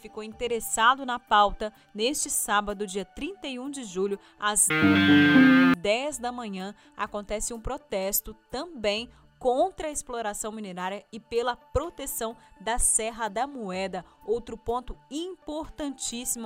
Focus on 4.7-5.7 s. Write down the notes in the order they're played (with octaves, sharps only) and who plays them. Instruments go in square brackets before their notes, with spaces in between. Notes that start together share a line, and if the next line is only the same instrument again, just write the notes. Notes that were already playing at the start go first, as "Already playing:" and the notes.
Already playing: [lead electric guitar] D#3
[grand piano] G2
[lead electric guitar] F3
[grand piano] D3
C4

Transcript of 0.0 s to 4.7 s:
ficou interessado na pauta, neste sábado, dia 31 de julho, às